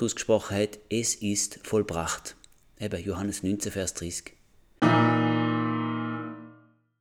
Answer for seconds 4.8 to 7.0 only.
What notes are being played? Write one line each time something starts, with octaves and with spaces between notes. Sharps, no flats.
A#2 E3 D#4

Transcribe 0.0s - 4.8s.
ausgesprochen hat, es ist vollbracht. Eben Johannes 19, Vers 30.